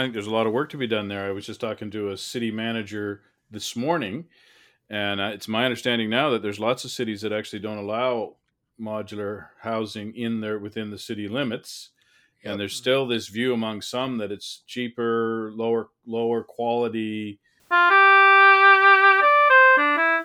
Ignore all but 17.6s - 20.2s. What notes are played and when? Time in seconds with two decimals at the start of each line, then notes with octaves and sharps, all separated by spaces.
17.71 F4
17.90 G4
19.22 D5
19.50 C5
19.77 D4
19.97 E4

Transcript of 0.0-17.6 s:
I think there's a lot of work to be done there. I was just talking to a city manager this morning, and uh, it's my understanding now that there's lots of cities that actually don't allow modular housing in there within the city limits. Yep. And there's still this view among some that it's cheaper, lower lower quality,